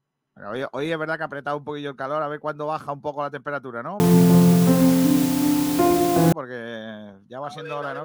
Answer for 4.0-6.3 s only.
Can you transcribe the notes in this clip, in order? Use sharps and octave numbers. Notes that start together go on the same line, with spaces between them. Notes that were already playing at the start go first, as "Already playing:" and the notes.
Already playing: C3 F3 A3
F3
C4
D3
D3
F4
E3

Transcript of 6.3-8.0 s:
Porque ya va siendo hora, ¿no?